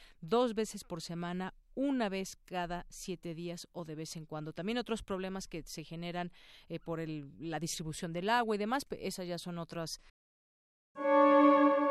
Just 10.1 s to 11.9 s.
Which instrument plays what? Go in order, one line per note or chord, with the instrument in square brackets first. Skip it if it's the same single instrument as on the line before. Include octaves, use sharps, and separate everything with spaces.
[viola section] D4 C#5